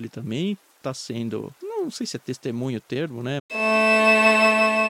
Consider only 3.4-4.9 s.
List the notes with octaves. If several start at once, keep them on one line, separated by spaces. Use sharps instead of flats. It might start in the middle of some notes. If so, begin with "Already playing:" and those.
A3 E7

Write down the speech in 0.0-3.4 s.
ele também está sendo não sei se é testemunho o termo, né?